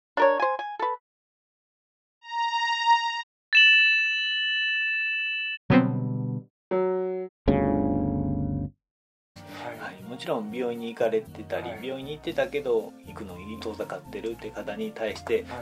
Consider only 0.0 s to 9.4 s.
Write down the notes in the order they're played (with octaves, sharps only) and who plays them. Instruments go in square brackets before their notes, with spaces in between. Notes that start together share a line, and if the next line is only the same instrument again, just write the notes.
[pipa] D4 A#4 C#5
C5 G#5
G#5
A4 B4
[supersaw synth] A#5
[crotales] A6 E7 F#7
[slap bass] B2 D3 G3 [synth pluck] F#3 B3 C4
[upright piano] F#3
[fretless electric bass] G1 D2 C#3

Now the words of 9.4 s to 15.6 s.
い。はい、もちろん病院に行かれてたり、はい、病院に行ってたけど行くのに遠ざかってるって方に対して、う